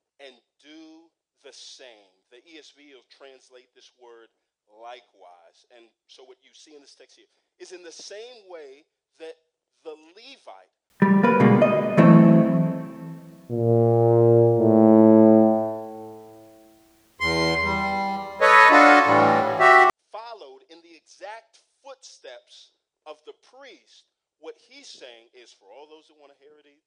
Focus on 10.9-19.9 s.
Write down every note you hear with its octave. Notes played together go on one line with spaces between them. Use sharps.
G3
A#3 B4
B2 D3 G3 G#3 A#3
D#5
E3 F#3 A3 C4 E4 A4
A#2
A2
E2 C6
G3
A4 B4 C#5 D#5
D4 F4 F#4 A4
A2 E3 G3
F#4 G4 E5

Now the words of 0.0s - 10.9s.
and do the same. The ESV will translate this word likewise. And so what you see in this text here is in the same way that the Levite